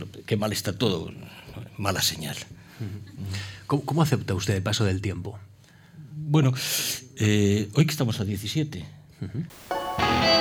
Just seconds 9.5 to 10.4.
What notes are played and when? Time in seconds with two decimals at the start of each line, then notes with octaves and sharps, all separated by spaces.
9.71 C#5 F#5 A5
9.99 E2 G#3 F#4 G#4
10.22 E4 C5 F#5 G#5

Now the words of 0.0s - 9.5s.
qué mal está todo! Mala señal. Uh -huh. ¿Cómo, ¿Cómo, acepta usted el paso del tiempo? Bueno, eh, hoy que estamos a 17, uh -huh.